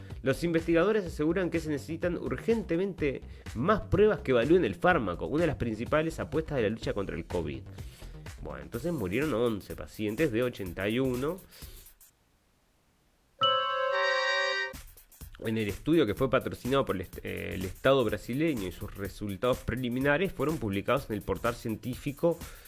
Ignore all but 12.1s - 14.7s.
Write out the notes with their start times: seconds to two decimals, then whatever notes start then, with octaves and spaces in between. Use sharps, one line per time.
13.41 C5 C#5 E6 F#7
13.92 G4 A#5